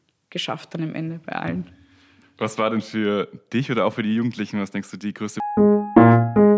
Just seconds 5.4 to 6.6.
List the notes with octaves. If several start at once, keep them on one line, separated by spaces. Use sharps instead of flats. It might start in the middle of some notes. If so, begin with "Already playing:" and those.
Already playing: G#5
G#3
A#2
G#3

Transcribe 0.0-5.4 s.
geschafft dann am Ende bei allen. Was war denn für dich oder auch für die Jugendlichen, was denkst du, die größte